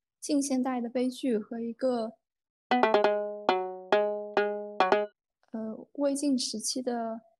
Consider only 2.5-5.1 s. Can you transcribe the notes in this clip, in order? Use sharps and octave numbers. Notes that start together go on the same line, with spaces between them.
B3
A3
G#3
G#3
F#3
G#3
G#3
F#3
G#3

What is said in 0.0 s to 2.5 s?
近现代的悲剧和一个